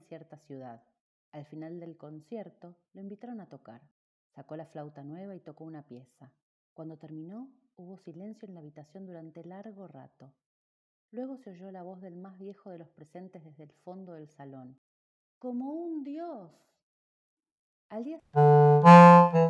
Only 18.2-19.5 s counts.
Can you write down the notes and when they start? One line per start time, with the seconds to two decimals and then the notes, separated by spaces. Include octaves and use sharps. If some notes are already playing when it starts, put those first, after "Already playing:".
18.36 D3
18.84 F3
19.33 E3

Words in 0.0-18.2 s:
cierta ciudad. Al final del concierto lo invitaron a tocar. Sacó la flauta nueva y tocó una pieza. Cuando terminó, hubo silencio en la habitación durante largo rato. Luego se oyó la voz del más viejo de los presentes desde el fondo del salón. ¡Como un dios! Al día